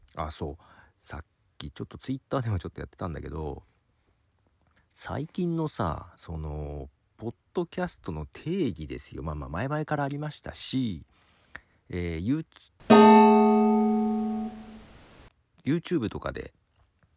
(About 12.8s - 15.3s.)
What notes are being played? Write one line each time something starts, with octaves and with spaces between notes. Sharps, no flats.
A3 G#4 F#5 A5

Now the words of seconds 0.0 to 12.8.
あ、そう。さっきちょっとツイッターでもちょっとやってたんだけど、最近のさ、その、ポッドキャストの定義ですよ。まあまあ前々からありましたし、えー、